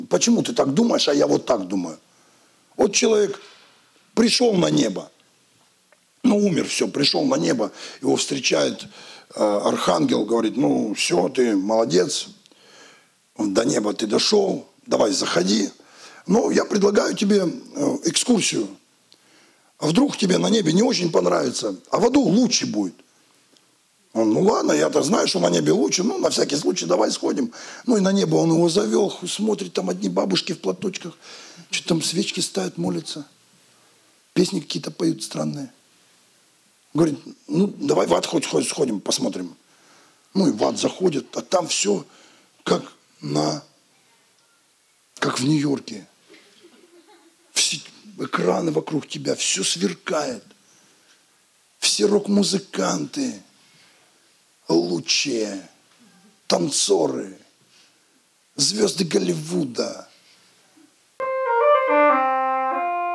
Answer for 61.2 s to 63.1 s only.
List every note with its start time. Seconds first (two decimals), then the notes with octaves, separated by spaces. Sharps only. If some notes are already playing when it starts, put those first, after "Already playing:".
Already playing: C5
61.46 A#4
61.61 D5
61.74 C5
61.89 D4
62.10 C4
62.72 F4